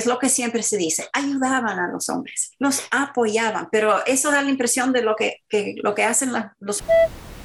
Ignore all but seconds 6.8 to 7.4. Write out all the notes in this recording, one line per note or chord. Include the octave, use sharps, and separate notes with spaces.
E5